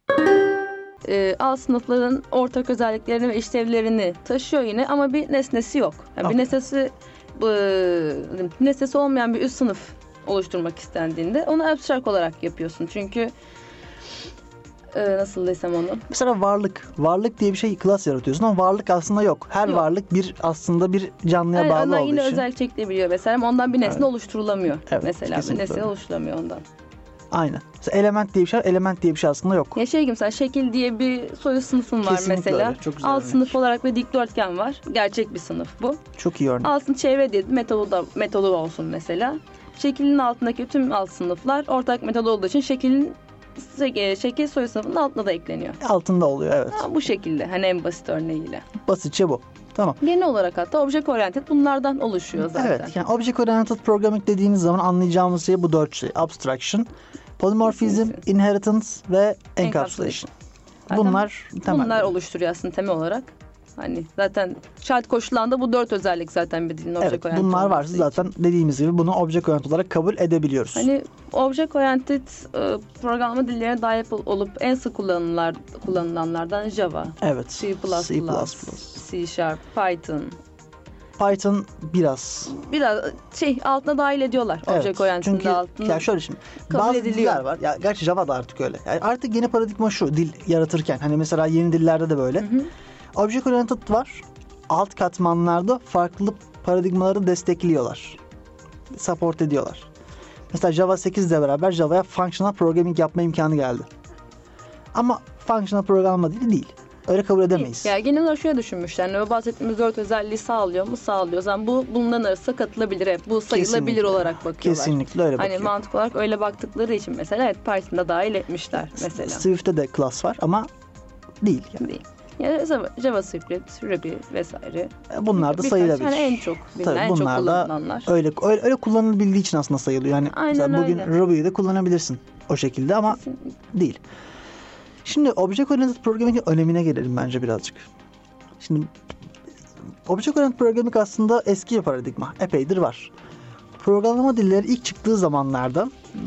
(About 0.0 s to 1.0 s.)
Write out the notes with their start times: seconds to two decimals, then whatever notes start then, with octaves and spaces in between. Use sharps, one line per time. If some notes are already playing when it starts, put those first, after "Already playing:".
0.10 C#5
0.18 D#4
0.26 G4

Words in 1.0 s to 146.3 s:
e, alt sınıfların ortak özelliklerini ve işlevlerini taşıyor yine ama bir nesnesi yok. Yani bir nesnesi e, nesnesi olmayan bir üst sınıf oluşturmak istendiğinde onu abstract olarak yapıyorsun. Çünkü e, nasıl desem onu? Mesela varlık. Varlık diye bir şey klas yaratıyorsun ama varlık aslında yok. Her Yok. varlık bir aslında bir canlıya Yani bağlı olduğu yine için. özel çeklebiliyor mesela ama ondan bir nesne Evet. oluşturulamıyor. Evet, mesela bir nesne oluşturulamıyor ondan. Aynen. Mesela element diye bir şey. Element diye bir şey aslında yok. Ya şey gibi mesela şekil diye bir soyu sınıfın var Kesinlikle mesela. öyle. Çok güzel Alt örnek. sınıf olarak bir dikdörtgen var. Gerçek bir sınıf bu. Çok iyi örnek. Altın çevre diye metodu da metodu olsun mesela. Şeklin altındaki tüm alt sınıflar ortak metodu olduğu için şeklin e, şekil soyu sınıfının altına da ekleniyor. Altında oluyor evet. Ha, bu şekilde hani en basit örneğiyle. Basitçe bu. Tamam. Genel olarak hatta object oriented bunlardan oluşuyor zaten. Evet. Yani Object Oriented Programming dediğiniz zaman anlayacağımız şey bu dört şey. Abstraction, Polymorphism. Inheritance ve Encapsulation. Encapsulation. Bunlar temel. Bunlar oluşturuyor aslında temel olarak. Hani zaten şart koşulanda bu dört özellik zaten bir dilin object Evet, oriented bunlar varsa için. zaten dediğimiz gibi bunu object oriented olarak kabul edebiliyoruz. Hani object oriented e, programlama dillerine dahil olup en sık kullanılanlar, kullanılanlardan Java, evet. C++, C++. C Sharp, Python. Python biraz. Biraz şey altına dahil ediyorlar. Evet. Object oriented'ın Çünkü altına. ya şöyle şimdi kabul bazı ediliyor. diller var. Ya gerçi Java da artık öyle. Yani artık yeni paradigma şu dil yaratırken hani mesela yeni dillerde de böyle. Object oriented var. Alt katmanlarda farklı paradigmaları destekliyorlar. Support ediyorlar. Mesela Java 8 ile beraber Java'ya functional programming yapma imkanı geldi. Ama functional programlama dili değil. Öyle kabul edemeyiz. Ya genel olarak şöyle düşünmüşler. Yani bahsettiğimiz dört özelliği sağlıyor mu? Sağlıyor. Zaman bu bunların arasında katılabilir. Hep bu sayılabilir Kesinlikle. olarak bakıyorlar. Kesinlikle öyle Hani bakıyor. mantık olarak öyle baktıkları için mesela evet Python'da dahil etmişler mesela. Swift'te de class var ama değil. Yani. Değil. Yani Java- JavaScript, Ruby vesaire. Bunlar da sayılabilir. hani en çok bilinen, Tabii en çok bunlar da kullanılanlar. öyle, öyle öyle kullanılabildiği için aslında sayılıyor. Yani Aynen mesela bugün öyle. Ruby'yi de kullanabilirsin o şekilde ama Kesinlikle. değil. Şimdi Object Oriented Programming'in önemine gelelim bence birazcık. Şimdi Object Oriented Programming aslında eski bir paradigma. Epeydir var. Programlama dilleri ilk çıktığı zamanlarda